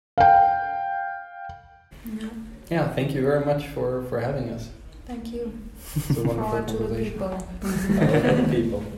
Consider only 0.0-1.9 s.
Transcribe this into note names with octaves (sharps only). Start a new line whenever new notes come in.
F5 G5